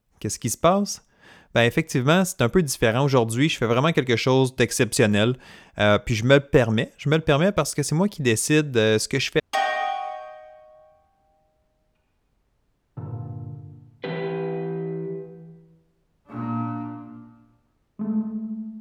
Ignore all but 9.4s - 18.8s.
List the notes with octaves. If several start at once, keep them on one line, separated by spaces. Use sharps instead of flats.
D#5 F#5 G5 C#6
G2 A#2 D3
E3 G4 B4
A#2 D4
G#3 A3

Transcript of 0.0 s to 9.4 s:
qu'est-ce qui se passe? Ben effectivement, c'est un peu différent aujourd'hui. Je fais vraiment quelque chose d'exceptionnel. Euh, puis je me le permets. Je me le permets parce que c'est moi qui décide de ce que je fais